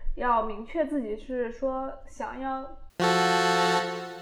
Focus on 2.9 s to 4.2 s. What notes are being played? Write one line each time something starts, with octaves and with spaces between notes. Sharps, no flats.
F3 F#4 A4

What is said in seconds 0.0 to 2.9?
要明确自己是说想要